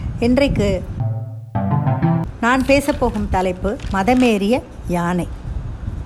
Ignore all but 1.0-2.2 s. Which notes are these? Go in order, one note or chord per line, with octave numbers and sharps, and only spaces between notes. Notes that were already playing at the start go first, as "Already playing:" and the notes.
Already playing: A2 C3
G2 B2
B2 D3
A2 C3
C3 E3